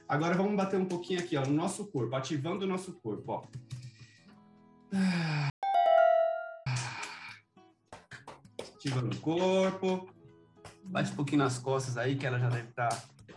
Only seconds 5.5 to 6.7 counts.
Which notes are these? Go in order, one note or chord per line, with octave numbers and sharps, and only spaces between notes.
G5
F5
E5
F6